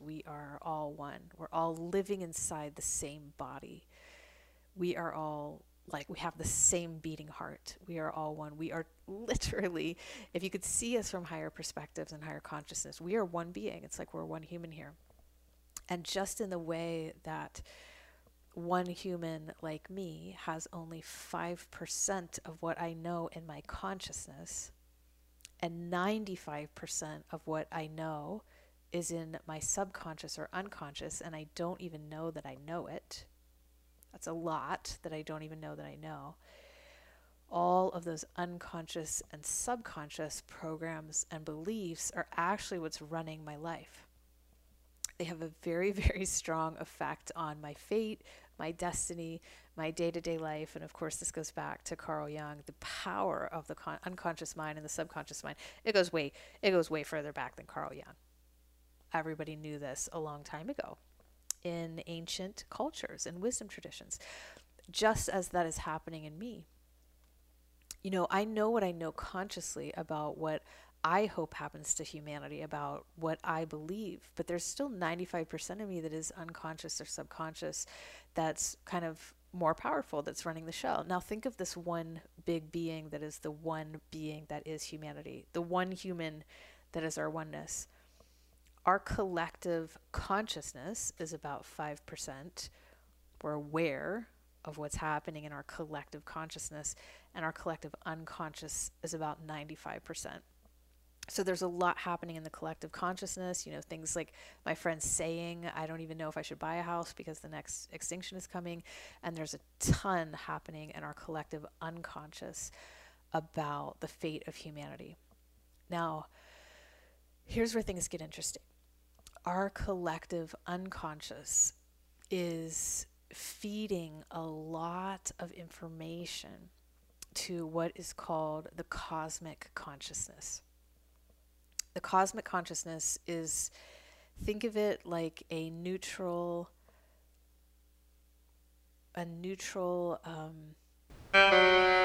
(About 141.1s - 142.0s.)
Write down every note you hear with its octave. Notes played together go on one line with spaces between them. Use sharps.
G3
F#3